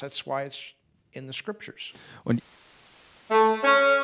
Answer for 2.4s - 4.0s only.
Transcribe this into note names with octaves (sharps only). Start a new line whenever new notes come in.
A3
C#4